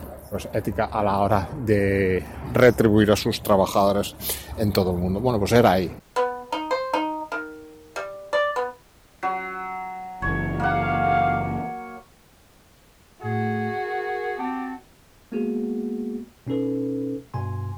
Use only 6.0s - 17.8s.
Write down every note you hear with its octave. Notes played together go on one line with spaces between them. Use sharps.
B3
D#4
C5
D#4
D#3
G3
D5
B3
F#3
F#1 E3 C#5
A#3 G4 A4 F5 F#5
A2 F#4 G#4
A#4
C4 G4 A5
G#3 A#3 B3 F#4 G#4
B2 C#4 D#4 A4 B4
G2 B2 G#5 C6